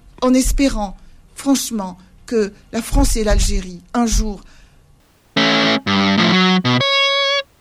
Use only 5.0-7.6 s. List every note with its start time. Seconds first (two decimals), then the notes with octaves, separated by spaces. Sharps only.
5.37 A3 C#4
5.87 G2
6.17 A2 F3
6.32 F#3
6.65 B2
6.81 C#5